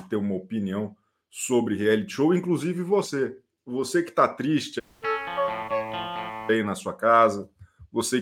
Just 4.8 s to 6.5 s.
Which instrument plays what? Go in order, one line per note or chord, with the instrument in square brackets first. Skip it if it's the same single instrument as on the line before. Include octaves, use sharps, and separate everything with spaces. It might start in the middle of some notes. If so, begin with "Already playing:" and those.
[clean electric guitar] C#4 [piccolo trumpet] A4
[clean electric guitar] F3
[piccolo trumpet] C#5
[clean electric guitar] A2
[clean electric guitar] A2 [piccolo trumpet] C#5
[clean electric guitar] F3
A2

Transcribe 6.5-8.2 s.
aí na sua casa, você